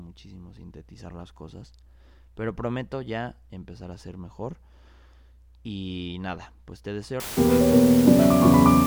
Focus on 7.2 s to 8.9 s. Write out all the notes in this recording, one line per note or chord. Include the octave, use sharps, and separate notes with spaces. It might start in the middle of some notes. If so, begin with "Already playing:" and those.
E2 B2 A#3 G4
B4
C#5
E2 B2 A#3
E2 C#3 F#3 D5
E5
D6
E2 C#3 F#3 C#6
B5
D6